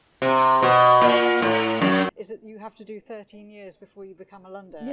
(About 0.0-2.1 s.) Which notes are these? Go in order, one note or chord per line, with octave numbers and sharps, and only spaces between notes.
C3
B2
A#2
A2
F#2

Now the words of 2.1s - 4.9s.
is it you have to do 13 years before you become a Londoner.